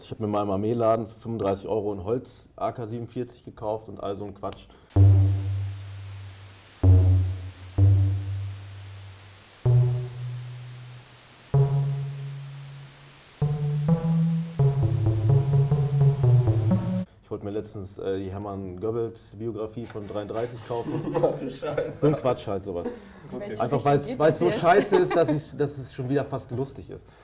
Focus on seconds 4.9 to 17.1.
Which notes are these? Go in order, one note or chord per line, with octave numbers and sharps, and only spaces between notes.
G2
F#2
G2
B2
C#3
D3
E3
C#3
A2
A2
C#3
C#3
D3
C#3
C#3
B2
A2
F#3